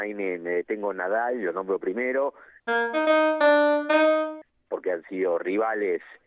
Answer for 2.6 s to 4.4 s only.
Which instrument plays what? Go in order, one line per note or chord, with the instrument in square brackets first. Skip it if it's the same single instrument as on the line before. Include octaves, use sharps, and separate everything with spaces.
[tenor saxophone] A#3
D#4
D#4
D4
D#4